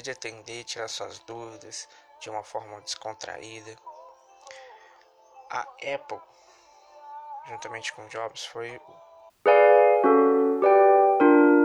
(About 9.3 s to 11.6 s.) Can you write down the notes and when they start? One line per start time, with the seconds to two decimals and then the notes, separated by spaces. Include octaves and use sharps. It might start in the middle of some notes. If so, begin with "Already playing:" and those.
9.46 G#4 B4 D5 F5 G#5
10.04 C#4 F#4 A4
10.62 G4 B4 D5 G5
11.20 D4 F4 A#4